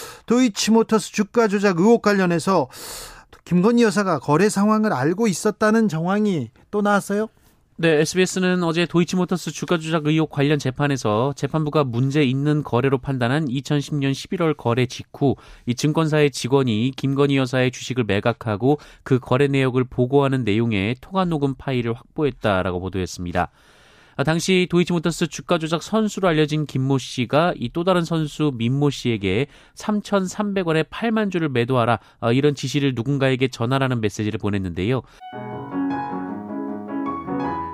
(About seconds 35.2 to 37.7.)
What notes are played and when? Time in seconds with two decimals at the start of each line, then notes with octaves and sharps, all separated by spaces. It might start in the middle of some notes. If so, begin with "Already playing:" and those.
Already playing: F#5
35.32 B2 G#3
35.52 F#1
35.72 F#2 F#3 C#4
35.90 F#1 G#5
36.09 F#2 F#3 C#4
36.28 G#2
36.48 G#3 C#4 E4
36.68 G#2
36.87 G#3 C#4 E4
37.06 E2 C#6
37.25 C#3 F#3 B3
37.40 G#5
37.44 E2 B5